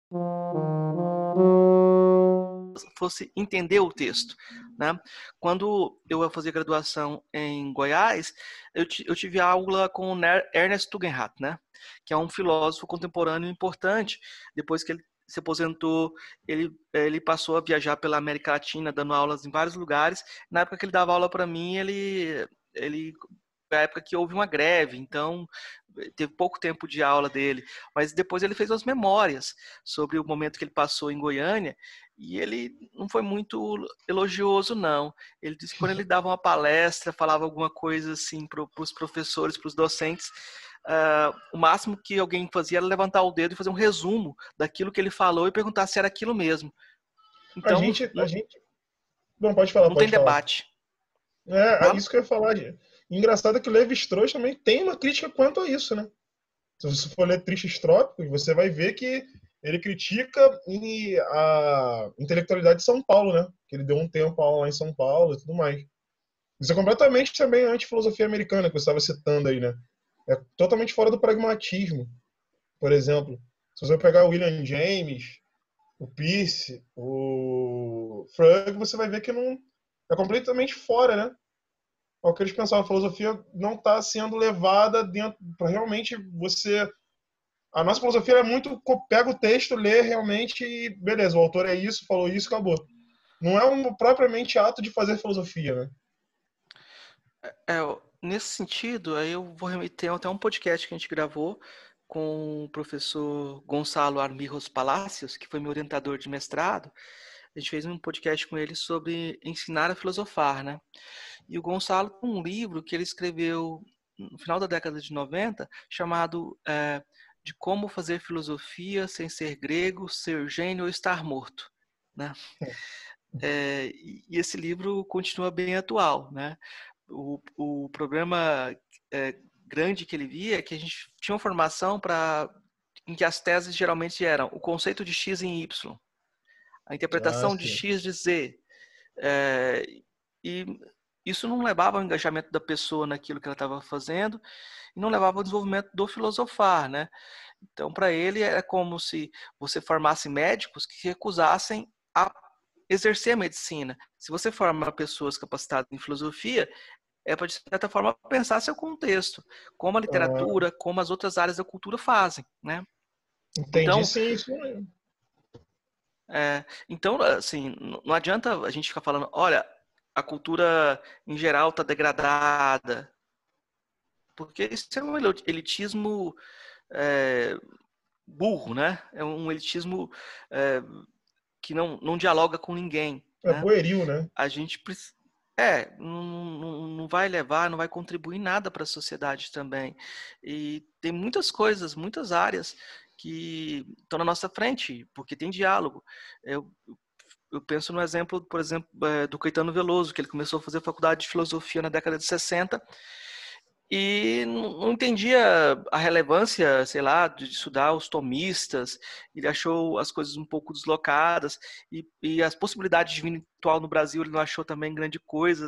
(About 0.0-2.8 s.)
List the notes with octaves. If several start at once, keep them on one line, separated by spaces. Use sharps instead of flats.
F3
D#3
F3
F#3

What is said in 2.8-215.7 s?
fosse entender o texto, né? Quando eu ia fazer graduação em Goiás, eu, eu tive aula com Ernest Tugendhat, né? Que é um filósofo contemporâneo importante. Depois que ele se aposentou, ele, ele passou a viajar pela América Latina, dando aulas em vários lugares. Na época que ele dava aula para mim, ele, ele a época que houve uma greve, então teve pouco tempo de aula dele, mas depois ele fez as memórias sobre o momento que ele passou em Goiânia e ele não foi muito elogioso não. Ele disse que quando ele dava uma palestra, falava alguma coisa assim para os professores, para os docentes, Uh, o máximo que alguém fazia era levantar o dedo e fazer um resumo daquilo que ele falou e perguntar se era aquilo mesmo. Então, a gente, a gente... Não, pode falar. Não pode tem falar. debate. É, é isso que eu ia falar. Engraçado é que o Levi Strauss também tem uma crítica quanto a isso, né? Se você for ler Tristes Trópicos, você vai ver que ele critica a intelectualidade de São Paulo, né? Que ele deu um tempo lá em São Paulo e tudo mais. Isso é completamente também anti-filosofia americana, que você estava citando aí, né? É totalmente fora do pragmatismo. Por exemplo, se você pegar o William James, o Pierce, o Frug, você vai ver que não é completamente fora, né? O que eles pensavam, a filosofia não está sendo levada dentro para realmente você a nossa filosofia é muito pega o texto, lê realmente e beleza, o autor é isso, falou isso, acabou. Não é um propriamente ato de fazer filosofia, né? É, nesse sentido, aí eu vou remeter até um podcast que a gente gravou com o professor Gonçalo Armirros Palacios, que foi meu orientador de mestrado. A gente fez um podcast com ele sobre ensinar a filosofar, né? E o Gonçalo tem um livro que ele escreveu no final da década de 90, chamado é, de como fazer filosofia sem ser grego, ser gênio ou estar morto, né? É, e esse livro continua bem atual, né? O, o problema é, grande que ele via é que a gente tinha uma formação para em que as teses geralmente eram o conceito de x em y, a interpretação ah, de x de z, é, e isso não levava ao engajamento da pessoa naquilo que ela estava fazendo e não levava ao desenvolvimento do filosofar, né? Então, para ele, era como se você formasse médicos que recusassem a exercer a medicina. Se você forma pessoas capacitadas em filosofia, é para, de certa forma, pensar seu contexto, como a literatura, como as outras áreas da cultura fazem, né? Entendi, então, sim, isso mesmo. É, então, assim, não adianta a gente ficar falando, olha, a cultura em geral está degradada, porque isso é um elitismo é, burro, né? É um elitismo é, que não, não dialoga com ninguém. É né? pueril, né? A gente é, não, não vai levar, não vai contribuir nada para a sociedade também. E tem muitas coisas, muitas áreas que estão na nossa frente, porque tem diálogo. Eu, eu penso no exemplo, por exemplo, é, do Caetano Veloso, que ele começou a fazer faculdade de filosofia na década de 60 e não entendia a relevância, sei lá, de estudar os tomistas, ele achou as coisas um pouco deslocadas, e, e as possibilidades de vir atual no Brasil ele não achou também grande coisa,